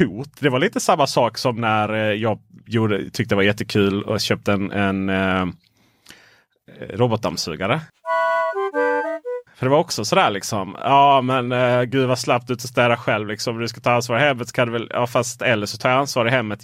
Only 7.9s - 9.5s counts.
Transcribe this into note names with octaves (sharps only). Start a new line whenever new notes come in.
E5 B5 C#6 F#6
G4 C6
D4 B4 A5 G6
D#4 E5
B4